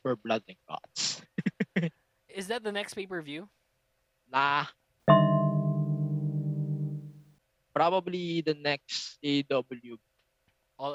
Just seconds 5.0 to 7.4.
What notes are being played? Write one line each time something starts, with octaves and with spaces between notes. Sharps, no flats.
D3 D#3 G3 D#5 E5 C6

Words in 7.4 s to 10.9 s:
Probably the next AW All